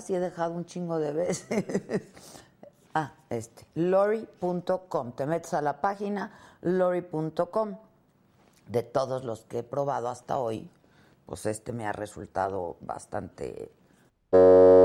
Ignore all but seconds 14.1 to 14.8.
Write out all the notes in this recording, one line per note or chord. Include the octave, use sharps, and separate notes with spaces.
F#2